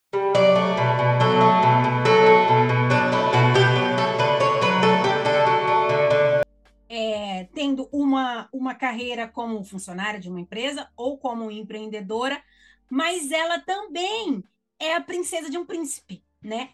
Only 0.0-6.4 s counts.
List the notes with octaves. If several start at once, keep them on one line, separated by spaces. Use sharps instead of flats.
G3
F#3 D5
A3
B2
B2
F#3 A4
A3
B2
B2
F#3 A4
A3
B2
B2
F#3 D4
A3 E4
B2 F#4
B2 G4
F#3
A3 A4
D3 B4
D3 C#5
F#3 B4
A3 A4
D3 G4
D3 A4
F#3
A3
D3
D3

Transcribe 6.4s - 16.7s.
é, tendo uma, uma carreira como funcionária de uma empresa ou como empreendedora, mas ela também é a princesa de um príncipe, né?